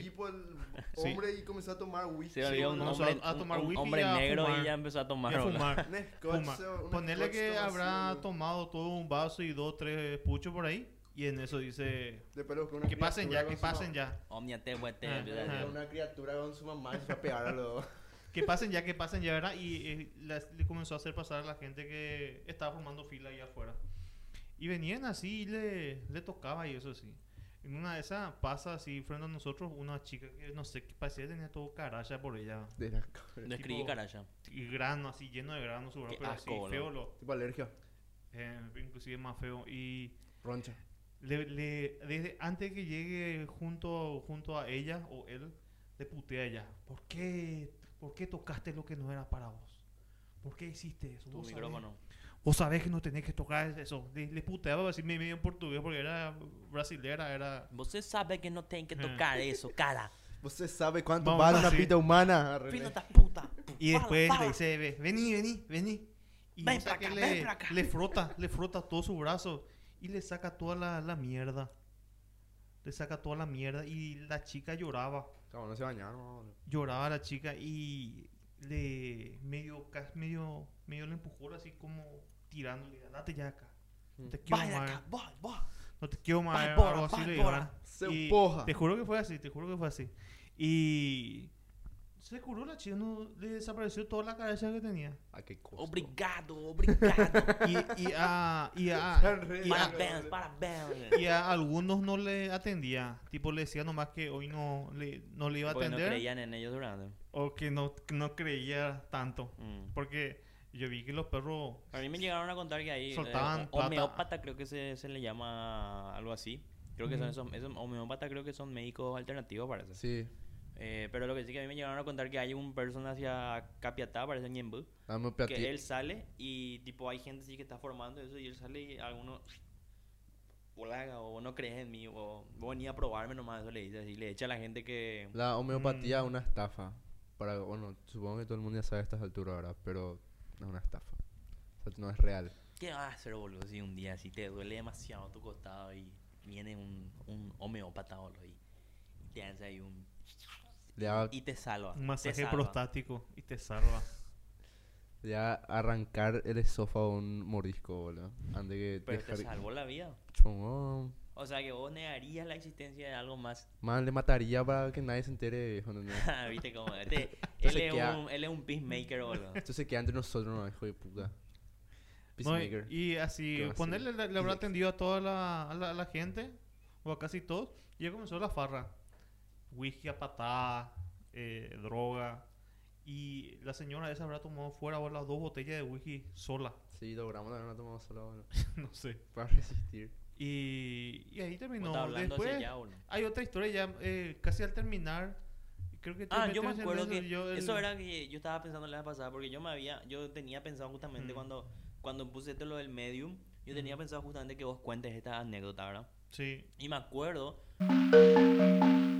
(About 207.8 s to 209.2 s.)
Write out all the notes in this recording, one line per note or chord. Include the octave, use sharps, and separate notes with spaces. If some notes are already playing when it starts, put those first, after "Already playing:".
Already playing: F#3
C4
F#3 A#4
C4
F#3
C4